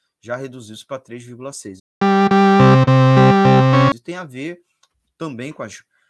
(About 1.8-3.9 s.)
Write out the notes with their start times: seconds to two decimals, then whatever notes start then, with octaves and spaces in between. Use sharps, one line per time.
2.01 G3
2.31 G3
2.60 C3
2.87 C3
3.17 G3
3.45 C3
3.73 C#4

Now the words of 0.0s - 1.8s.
já reduziu isso para 3,6.